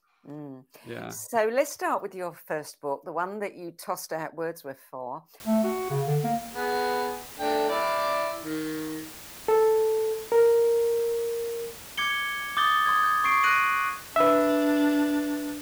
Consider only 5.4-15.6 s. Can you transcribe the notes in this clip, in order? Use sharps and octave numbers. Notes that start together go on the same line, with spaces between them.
A3
F#4
C#3
D3
A#3
B3 G#4
A3 D4 G5
E4 D5 D6
D#3
A4
A#4
D6 G#6 C#7 G7
D6 D#6 G6 A6 G7
C6 D#6 G#6
G6
C#6 C7 D7
F#6 A#6 D7 D#7 F#7
D4 B4 E5